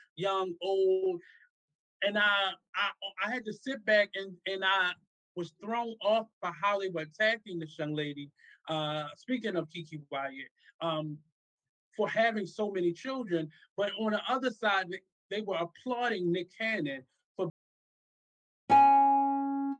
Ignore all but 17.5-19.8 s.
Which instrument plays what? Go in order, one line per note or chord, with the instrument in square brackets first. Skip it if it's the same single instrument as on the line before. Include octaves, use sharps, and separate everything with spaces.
[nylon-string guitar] C#4 G#5